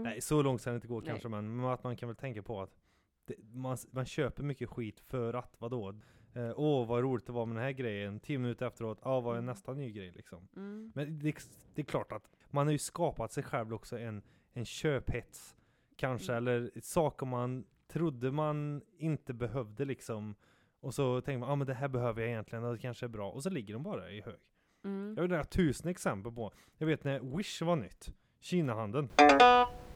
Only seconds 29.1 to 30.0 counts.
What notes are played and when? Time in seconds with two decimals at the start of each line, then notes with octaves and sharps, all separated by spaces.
29.19 D3
29.29 C#3
29.40 B3